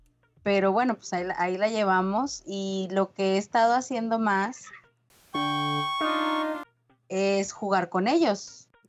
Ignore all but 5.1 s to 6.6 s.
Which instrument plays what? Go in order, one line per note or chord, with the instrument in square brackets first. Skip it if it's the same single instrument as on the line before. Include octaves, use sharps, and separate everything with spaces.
[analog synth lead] D3 [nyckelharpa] G5 [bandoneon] C#6
[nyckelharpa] D4 F4 [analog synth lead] D#4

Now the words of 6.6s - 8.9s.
es jugar con ellos.